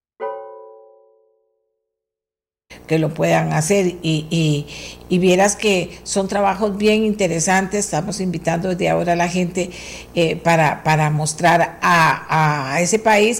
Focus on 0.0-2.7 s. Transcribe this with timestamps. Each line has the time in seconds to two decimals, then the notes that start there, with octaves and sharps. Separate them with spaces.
0.20 F#4 A4 C5 C#5 G5 B5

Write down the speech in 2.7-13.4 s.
que lo puedan hacer y vieras que son trabajos bien interesantes. Estamos invitando desde ahora a la gente eh, para, para mostrar a, ese país